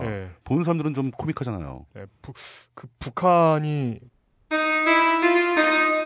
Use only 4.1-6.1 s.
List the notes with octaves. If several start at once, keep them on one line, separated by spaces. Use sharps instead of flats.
D#4
E4
F4
D#4